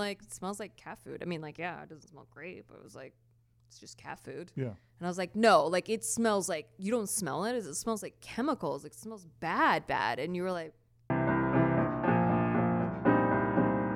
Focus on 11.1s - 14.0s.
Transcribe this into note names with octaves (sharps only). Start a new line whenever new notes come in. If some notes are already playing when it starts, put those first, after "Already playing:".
Already playing: C2 C3 E3
C2
C3 E3
A#1
A#2 F3
A#1
A#2 F3
C2
A#2 G3 C4 D#4
C2
A#2 G3 C4 D#4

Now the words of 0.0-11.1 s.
like it smells like cat food i mean like yeah it doesn't smell great but it was like it's just cat food Yeah. and I was like, no, like it smells like you don't smell it. It smells like chemicals. Like it smells bad, bad. And you were like,